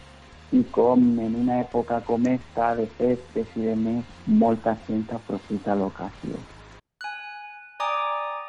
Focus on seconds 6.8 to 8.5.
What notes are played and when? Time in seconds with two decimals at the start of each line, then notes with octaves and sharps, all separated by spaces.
7.01 G#5 F#6
7.80 D5 G5 G#5 A#5 D6 D#6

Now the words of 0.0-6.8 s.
i com en una època com esta de festes i de més molta gent aprofita l'ocasió.